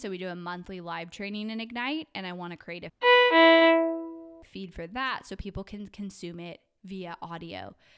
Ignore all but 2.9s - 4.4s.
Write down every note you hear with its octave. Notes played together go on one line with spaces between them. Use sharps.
B4
E4